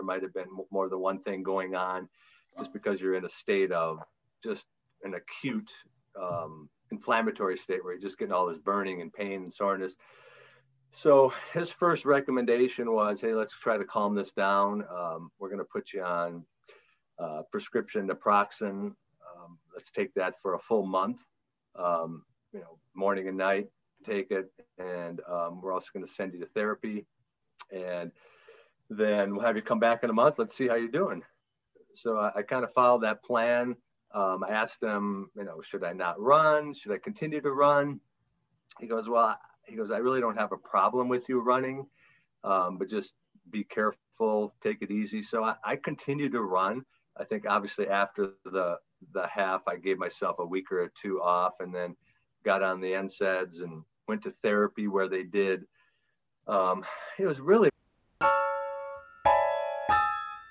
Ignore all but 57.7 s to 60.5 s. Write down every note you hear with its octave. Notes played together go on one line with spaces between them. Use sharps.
C#5 A5 C#6 E6 F6
C#5 D5 E5 G#5 A5 B5
G#5 D#6 E6 A6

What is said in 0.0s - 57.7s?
might have been more than one thing going on just because you're in a state of just an acute um, inflammatory state where you're just getting all this burning and pain and soreness. So his first recommendation was, hey, let's try to calm this down. Um, we're going to put you on uh, prescription naproxen. Um, let's take that for a full month. Um, you know, morning and night, take it, and um, we're also going to send you to therapy, and then we'll have you come back in a month. Let's see how you're doing. So I, I kind of followed that plan. Um, I asked him, you know, should I not run? Should I continue to run? He goes, well, he goes, I really don't have a problem with you running, um, but just be careful, take it easy. So I, I continued to run. I think obviously after the the half, I gave myself a week or two off, and then got on the NSAIDs and went to therapy where they did. Um, it was really